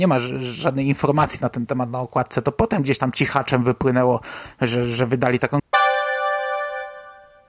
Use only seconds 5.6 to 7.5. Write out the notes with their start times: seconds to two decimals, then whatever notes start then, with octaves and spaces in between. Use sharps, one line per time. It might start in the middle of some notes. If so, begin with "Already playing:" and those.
5.73 C5 D5 G5 D6 F#6 A6